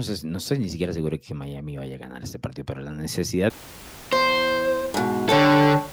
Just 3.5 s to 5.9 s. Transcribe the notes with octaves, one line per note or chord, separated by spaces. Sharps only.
E2 C5
G#2 B2
D3 G3 A4 C#5 A5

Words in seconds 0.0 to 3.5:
sé, no estoy ni siquiera seguro que Miami vaya a ganar este partido, pero la necesidad